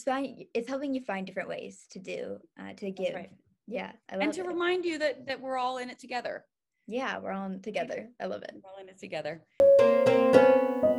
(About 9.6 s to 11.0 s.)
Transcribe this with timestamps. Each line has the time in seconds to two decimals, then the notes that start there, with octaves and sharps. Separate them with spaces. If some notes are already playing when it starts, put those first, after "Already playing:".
Already playing: C#5
9.79 A#3 C4
10.06 A#3 C4
10.33 B3 C#4 C5
10.83 D#5